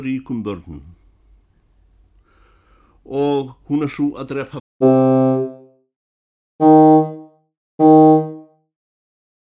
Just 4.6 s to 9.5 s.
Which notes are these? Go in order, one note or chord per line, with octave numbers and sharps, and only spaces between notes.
C3
D#3
D#3